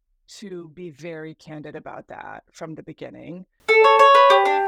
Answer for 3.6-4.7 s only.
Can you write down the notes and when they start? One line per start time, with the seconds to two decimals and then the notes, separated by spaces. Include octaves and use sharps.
3.69 A4
3.84 C#5
3.99 C#5
4.15 B4
4.30 G4
4.45 D4